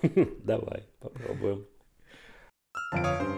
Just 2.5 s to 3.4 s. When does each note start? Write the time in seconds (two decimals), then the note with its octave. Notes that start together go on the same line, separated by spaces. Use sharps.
2.75 E6 F6
2.92 G1 F2 A5 D7
3.04 C#5 F5 D#6
3.20 G2 C#4 C5 C6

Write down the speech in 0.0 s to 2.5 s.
Давай, попробуем.